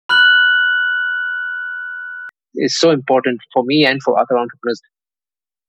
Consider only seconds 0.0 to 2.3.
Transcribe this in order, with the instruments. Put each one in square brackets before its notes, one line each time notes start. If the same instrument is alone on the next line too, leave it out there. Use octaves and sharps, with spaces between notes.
[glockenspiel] B5 F6 F#6 F#7